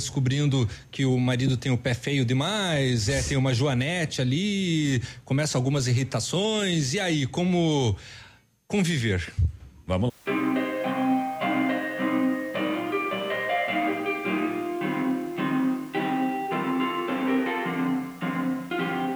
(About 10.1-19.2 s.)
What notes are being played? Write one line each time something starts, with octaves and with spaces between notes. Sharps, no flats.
C3 G3 C4 D#4 G4
C5 D#5
C3 G3 C4 D#5 G5
C3 G3 C4 D#4 D5 F5
C5 D#5
C3 G3 C4 D#4
A#2 G3 D#4 D5
F4
G4
A#2 G3 D5
C5 D#5
D5 F5
A#2 G3 A#3 D#4 D5 F5
G4
G4
A#2 G3 A#3 D#4 F4
D#3 G3 C4
D#3 G3 C4
D#3 G3 C4 G4
D#3 G3 C4 F4 A4
F4 A4
G2 D3 F3 C4 A4 C5
G4 A#4
F4 A4
G2 D3 F3 C4
G2 D3 F3 C4
F4
G2 D3 F3 C4 G4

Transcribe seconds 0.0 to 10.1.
descobrindo que o marido tem o pé feio demais, é, tem uma joanete ali, começa algumas irritações, e aí, como conviver? Vamos